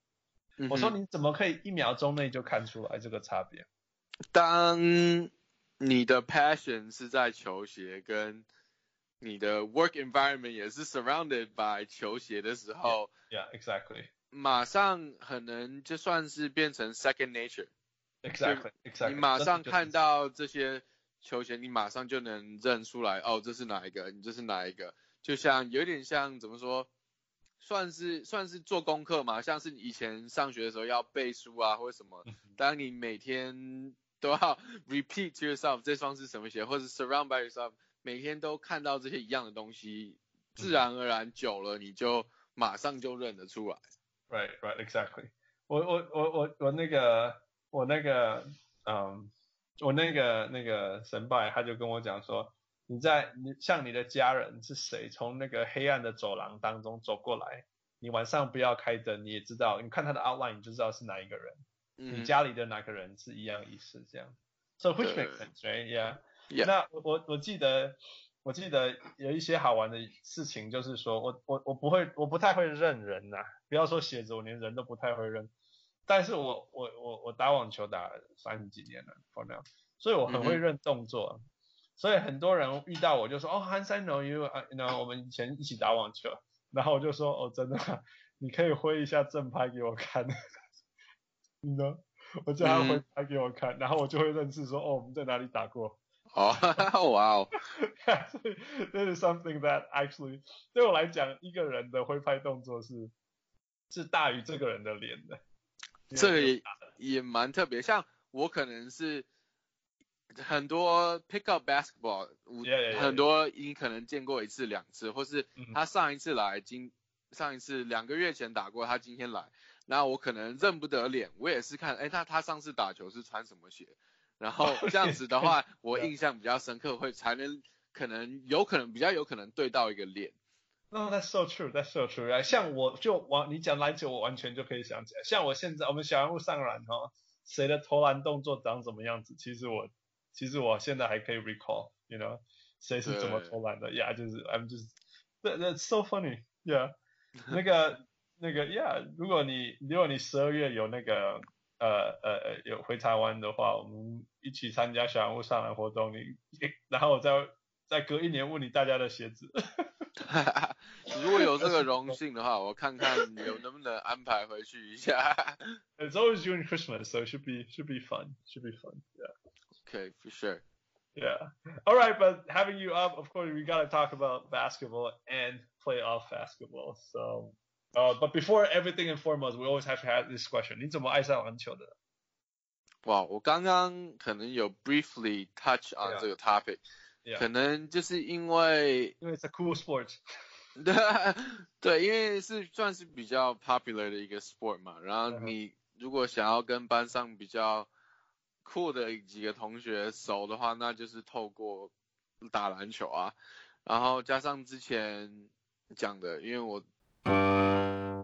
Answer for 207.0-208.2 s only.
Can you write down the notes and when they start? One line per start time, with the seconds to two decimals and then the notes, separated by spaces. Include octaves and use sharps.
207.25 G2